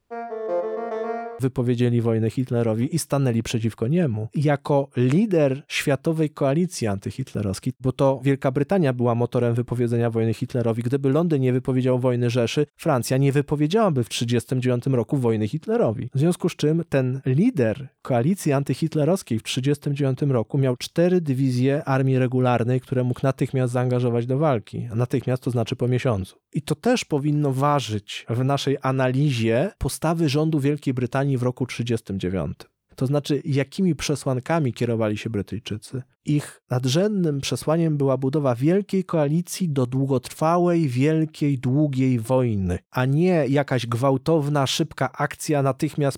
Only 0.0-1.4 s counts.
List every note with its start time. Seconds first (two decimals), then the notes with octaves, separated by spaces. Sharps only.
0.11 A#3
0.30 A3
0.48 F3
0.62 A3
0.77 A#3
0.91 A3
1.04 A#3